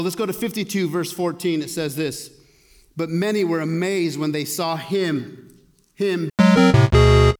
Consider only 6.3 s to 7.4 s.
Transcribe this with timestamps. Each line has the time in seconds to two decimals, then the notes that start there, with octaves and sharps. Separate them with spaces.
6.39 F#3 G#3
6.56 F#3 C4 A#4
6.74 A2 C3
6.92 D2 B2 G#4